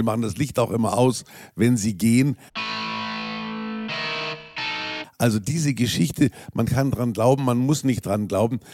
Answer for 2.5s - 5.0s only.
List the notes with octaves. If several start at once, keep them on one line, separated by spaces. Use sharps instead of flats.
A3 B4
D#3 E4
D#4 A4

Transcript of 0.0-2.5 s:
Die machen das Licht auch immer aus, wenn sie gehen.